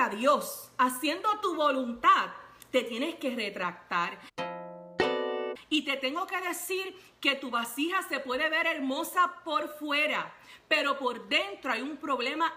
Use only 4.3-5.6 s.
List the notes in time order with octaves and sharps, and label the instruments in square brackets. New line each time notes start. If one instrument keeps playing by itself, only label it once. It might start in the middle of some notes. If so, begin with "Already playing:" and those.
[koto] F3 E4 D#5
[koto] B3 C4 D#5 [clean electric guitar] F#4 A4 D5